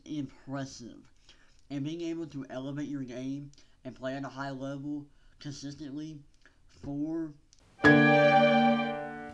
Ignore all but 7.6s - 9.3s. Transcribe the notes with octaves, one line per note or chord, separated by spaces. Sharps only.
D3 A#3 D5 G5 G#6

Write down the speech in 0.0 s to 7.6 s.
impressive. And being able to elevate your game and play at a high level consistently for